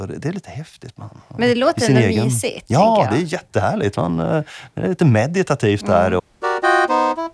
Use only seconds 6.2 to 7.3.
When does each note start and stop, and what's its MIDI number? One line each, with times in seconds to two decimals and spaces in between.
6.43 6.58 66
6.43 6.58 67
6.43 6.58 70
6.43 6.58 74
6.63 6.84 65
6.63 6.84 66
6.63 6.84 75
6.63 6.84 79
6.89 7.12 59
6.89 7.12 63
6.89 7.12 72
7.17 7.26 64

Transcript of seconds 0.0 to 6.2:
Och det, det är lite häftigt. Man, Men det låter ändå egen- mysigt, Ja, det är jättehärligt. Man, eh, det är lite meditativt där Mm.